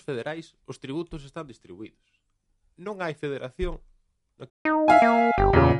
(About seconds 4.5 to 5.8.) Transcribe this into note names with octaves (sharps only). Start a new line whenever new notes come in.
D#4
E5 F5 G#5
A#3
G1 G4
E2 A#2 C#3